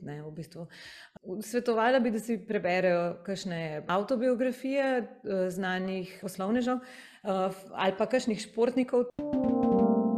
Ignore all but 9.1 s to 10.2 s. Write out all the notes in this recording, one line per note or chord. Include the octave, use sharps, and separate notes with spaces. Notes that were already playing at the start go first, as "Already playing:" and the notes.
D4
C4
A#3
C4
A#3
G3
A3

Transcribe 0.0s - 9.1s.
Ne, v bistvu. Svetovala bi, da si preberejo kakšne avtobiografije uh, znanih poslovnežev uh, ali pa kakšnih športnikov,